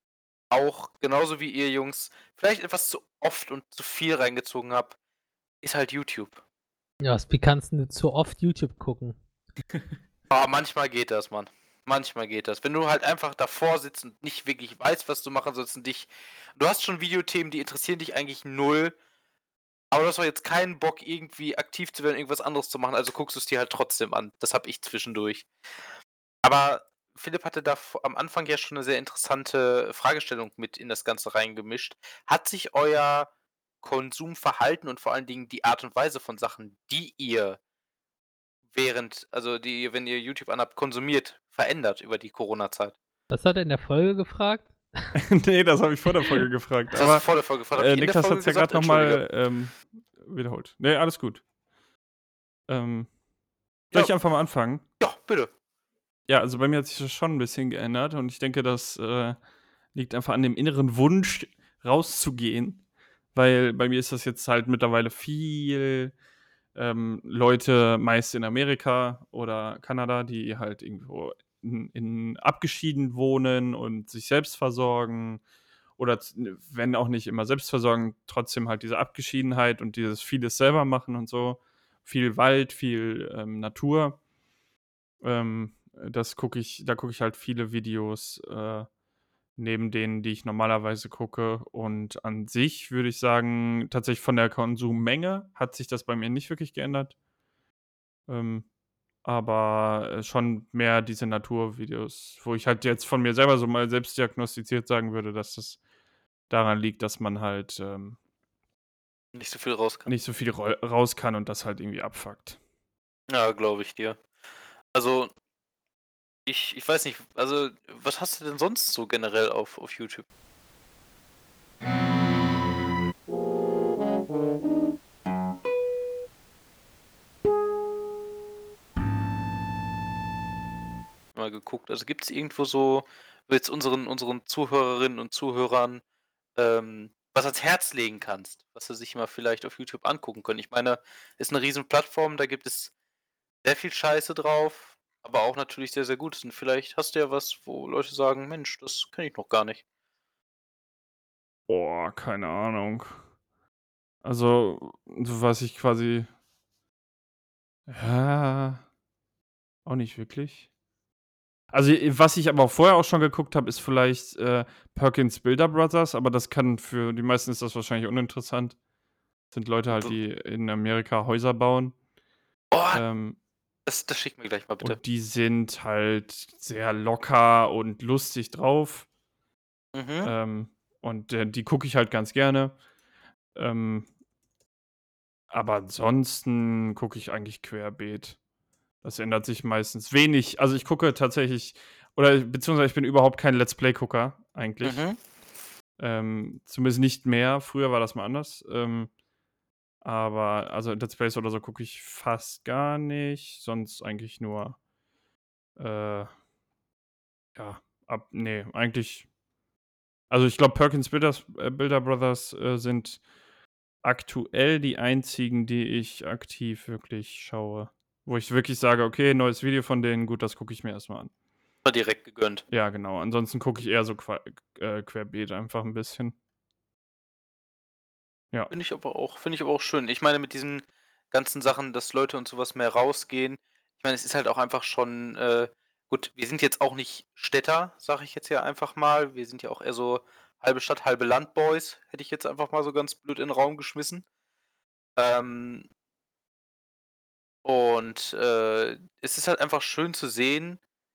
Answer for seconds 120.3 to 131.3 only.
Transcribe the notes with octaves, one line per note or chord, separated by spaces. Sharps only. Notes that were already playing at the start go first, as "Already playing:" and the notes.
F2 B2 F#3 C4 B5
B2 F3 A#3 F4 G4 G#4
C#3 F#3 G#3
D3 D#3
E2 D4 D#4
F#2
B4
G#4
A#1 E2 G#2 C#4 A5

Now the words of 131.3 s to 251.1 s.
mal geguckt? Also, gibt es irgendwo so, jetzt unseren, unseren Zuhörerinnen und Zuhörern ähm, was ans Herz legen kannst, was sie sich mal vielleicht auf YouTube angucken können? Ich meine, ist eine riesen Plattform, da gibt es sehr viel Scheiße drauf, aber auch natürlich sehr, sehr Gutes. Und vielleicht hast du ja was, wo Leute sagen, Mensch, das kenne ich noch gar nicht. Boah, keine Ahnung. Also, so was ich quasi. Ja. Auch nicht wirklich. Also, i- was ich aber vorher auch schon geguckt habe, ist vielleicht äh, Perkins Builder Brothers, aber das kann für die meisten ist das wahrscheinlich uninteressant. Das sind Leute halt, die in Amerika Häuser bauen. Oh, Ähm, das, das schick mir gleich mal bitte. und die sind halt sehr locker und lustig drauf. Mhm. Ähm, und äh, die gucke ich halt ganz gerne. Ähm, aber ansonsten gucke ich eigentlich querbeet. Das ändert sich meistens wenig. Also ich gucke tatsächlich, oder beziehungsweise ich bin überhaupt kein Let's Play-Gucker eigentlich. Mhm. Ähm, zumindest nicht mehr. Früher war das mal anders. Ähm, aber also Let's Plays oder so gucke ich fast gar nicht. Sonst eigentlich nur. Äh, ja, ab. Nee, eigentlich. Also ich glaube, Perkins Builders, äh, Builder Brothers äh, sind aktuell die einzigen, die ich aktiv wirklich schaue. Wo ich wirklich sage, okay, neues Video von denen, gut, das gucke ich mir erstmal an. War direkt gegönnt. Ja, genau. Ansonsten gucke ich eher so qua äh, querbeet einfach ein bisschen. Ja. Finde ich aber auch, finde ich aber auch schön. Ich meine, mit diesen ganzen Sachen, dass Leute und sowas mehr rausgehen. Ich meine, es ist halt auch einfach schon, äh, gut, wir sind jetzt auch nicht Städter, sage ich jetzt ja einfach mal. Wir sind ja auch eher so halbe Stadt, halbe Landboys, hätte ich jetzt einfach mal so ganz blöd in den Raum geschmissen. Ähm, und äh, es ist halt einfach schön zu sehen,